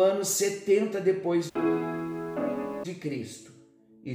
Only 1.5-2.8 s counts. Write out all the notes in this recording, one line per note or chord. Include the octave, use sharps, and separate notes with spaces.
E3 B3 E4 F#4 G#4
G#3 B3 C#4 D4 G#4 C#5